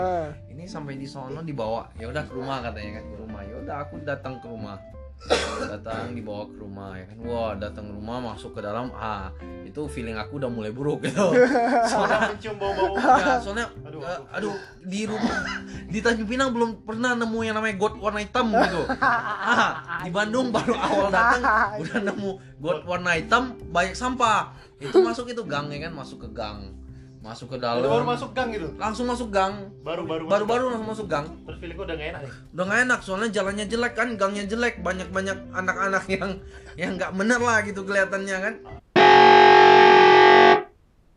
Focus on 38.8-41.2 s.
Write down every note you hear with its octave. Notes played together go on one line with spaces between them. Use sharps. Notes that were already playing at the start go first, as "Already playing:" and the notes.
F#4 G#4